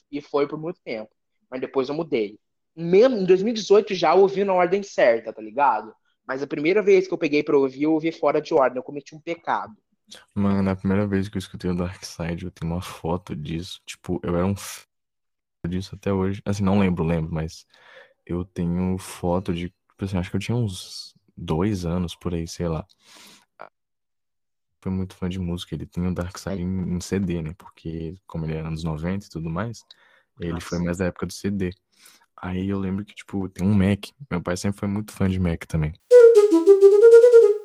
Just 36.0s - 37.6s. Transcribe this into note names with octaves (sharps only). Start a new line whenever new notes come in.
B4
A#4
G#4
E4
G4
G4
G#4
A#4
A#4
B4
A#4
G#4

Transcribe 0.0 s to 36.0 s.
e foi por muito tempo. Mas depois eu mudei. Mesmo em 2018 já eu ouvi na ordem certa, tá ligado? Mas a primeira vez que eu peguei pra ouvir, eu ouvi fora de ordem. Eu cometi um pecado. Mano, a primeira vez que eu escutei o Dark Side, eu tenho uma foto disso. Tipo, eu era um f... disso até hoje. Assim, não lembro, lembro, mas eu tenho foto de. Tipo assim, acho que eu tinha uns dois anos por aí, sei lá. Foi muito fã de música. Ele tinha o Dark Side em, em CD, né? Porque, como ele era anos 90 e tudo mais, ele Nossa. foi mais da época do CD. Aí eu lembro que, tipo, tem um Mac. Meu pai sempre foi muito fã de Mac também.